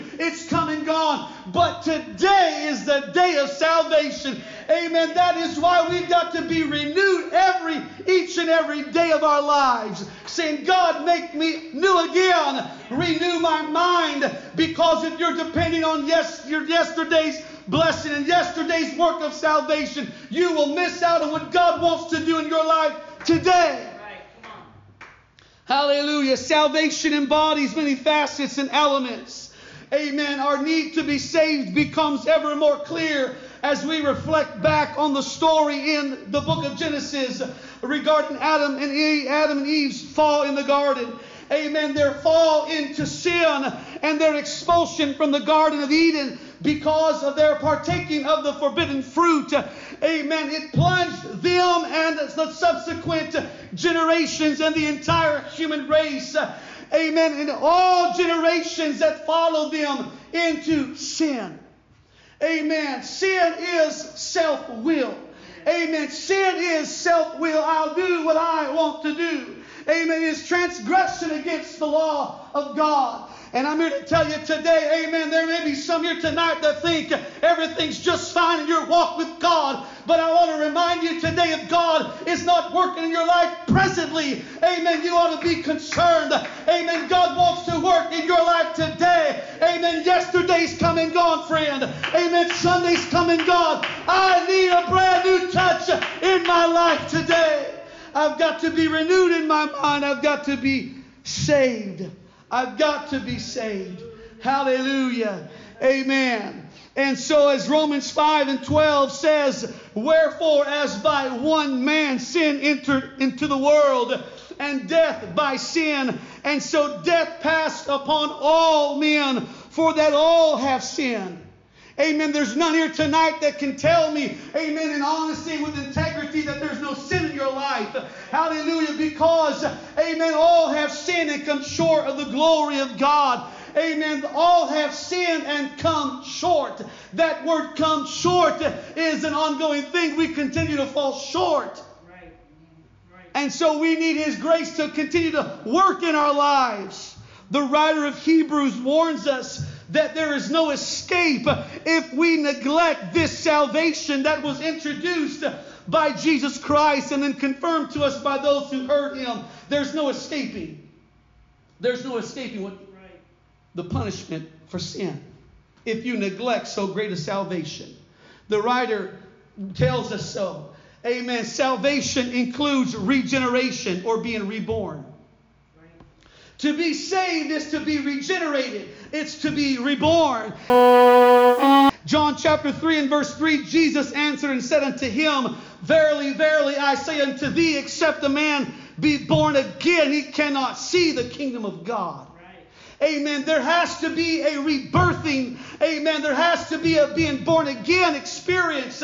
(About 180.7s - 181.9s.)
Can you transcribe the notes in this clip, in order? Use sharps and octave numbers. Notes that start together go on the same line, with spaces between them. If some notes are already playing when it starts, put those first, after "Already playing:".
Already playing: B3
C#4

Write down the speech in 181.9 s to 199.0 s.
John chapter 3 and verse 3 Jesus answered and said unto him, Verily, verily, I say unto thee, except a man be born again, he cannot see the kingdom of God. Amen. There has to be a rebirthing. Amen. There has to be a being born again experience.